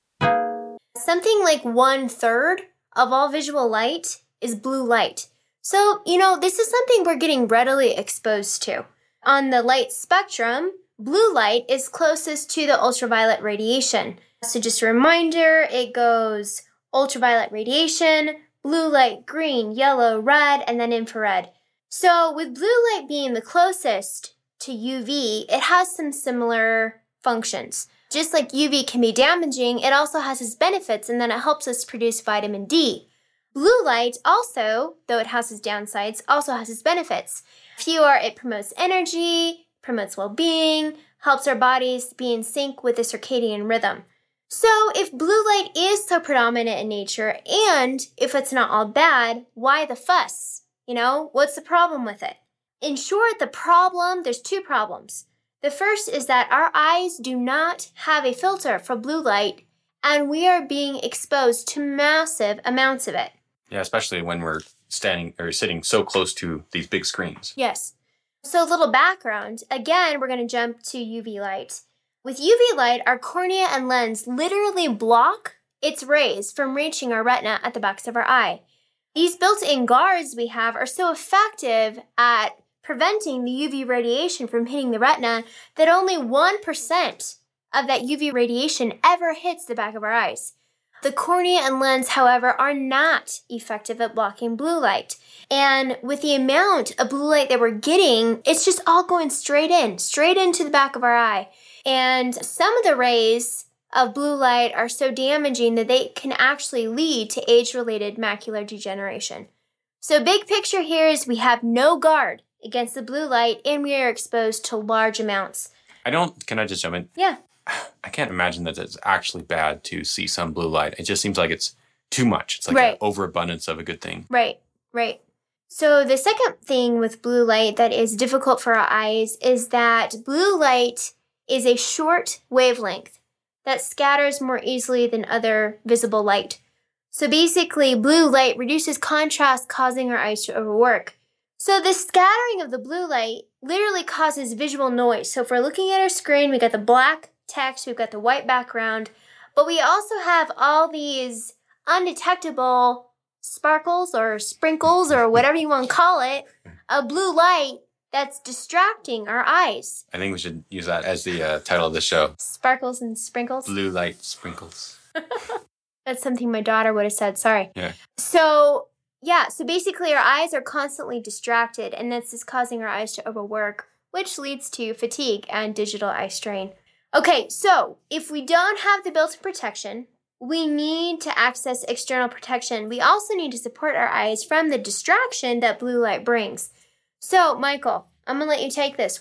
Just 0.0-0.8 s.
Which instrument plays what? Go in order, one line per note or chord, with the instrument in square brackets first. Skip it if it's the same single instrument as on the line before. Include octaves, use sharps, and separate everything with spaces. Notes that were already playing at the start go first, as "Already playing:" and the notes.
[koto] A#3 D#4 G#4 B4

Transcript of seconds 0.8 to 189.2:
Something like one third of all visual light is blue light. So, you know, this is something we're getting readily exposed to. On the light spectrum, blue light is closest to the ultraviolet radiation. So, just a reminder it goes ultraviolet radiation, blue light, green, yellow, red, and then infrared. So, with blue light being the closest to UV, it has some similar functions. Just like UV can be damaging, it also has its benefits and then it helps us produce vitamin D. Blue light also, though it has its downsides, also has its benefits. Fewer, it promotes energy, promotes well being, helps our bodies be in sync with the circadian rhythm. So, if blue light is so predominant in nature, and if it's not all bad, why the fuss? You know, what's the problem with it? In short, the problem, there's two problems. The first is that our eyes do not have a filter for blue light, and we are being exposed to massive amounts of it. Yeah, especially when we're standing or sitting so close to these big screens. Yes. So, a little background. Again, we're going to jump to UV light. With UV light, our cornea and lens literally block its rays from reaching our retina at the backs of our eye. These built in guards we have are so effective at preventing the UV radiation from hitting the retina that only 1% of that UV radiation ever hits the back of our eyes. The cornea and lens, however, are not effective at blocking blue light. And with the amount of blue light that we're getting, it's just all going straight in, straight into the back of our eye. And some of the rays of blue light are so damaging that they can actually lead to age related macular degeneration. So, big picture here is we have no guard against the blue light and we are exposed to large amounts. I don't. Can I just jump in? Yeah. I can't imagine that it's actually bad to see some blue light. It just seems like it's too much. It's like Right. an overabundance of a good thing. Right, right. So, the second thing with blue light that is difficult for our eyes is that blue light is a short wavelength that scatters more easily than other visible light. So, basically, blue light reduces contrast, causing our eyes to overwork. So, the scattering of the blue light literally causes visual noise. So, if we're looking at our screen, we got the black text, we've got the white background, but we also have all these undetectable sparkles or sprinkles or whatever you want to call it, a blue light that's distracting our eyes. I think we should use that as the uh, title of the show. Sparkles and sprinkles. Blue light sprinkles. That's something my daughter would have said. Sorry. Yeah. So, yeah, so basically our eyes are constantly distracted, and this is causing our eyes to overwork, which leads to fatigue and digital eye strain. Okay, so if we don't have the built in protection, we need to access external protection. We also need to support our eyes from the distraction that blue light brings. So, Michael, I'm to let you take this.